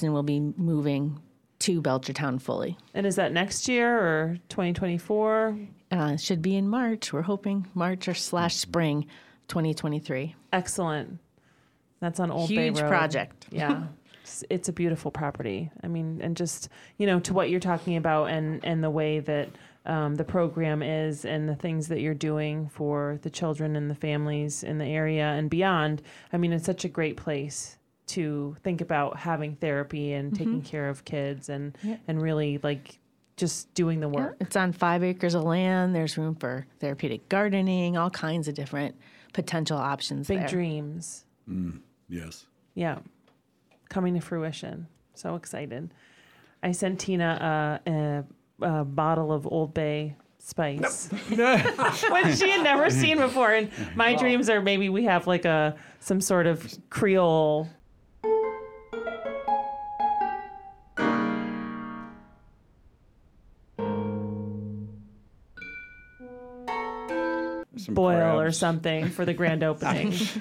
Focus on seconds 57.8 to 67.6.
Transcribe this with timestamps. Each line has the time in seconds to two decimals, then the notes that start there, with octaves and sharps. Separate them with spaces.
58.24 A4
58.43 C5
58.93 A#4
59.07 E5
59.25 C#5
59.48 G#5
60.00 G#5
60.21 G4
60.97 C#3 G3 A#3 D#4 F#6
63.79 G#2 A3 A#4 C5
65.57 F#6 D7
66.22 B3
66.68 A4 C#5 F#5 A#5
67.08 E4 A4 C5 A5 G6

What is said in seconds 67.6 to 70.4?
Some boil or crabs. something for the grand opening.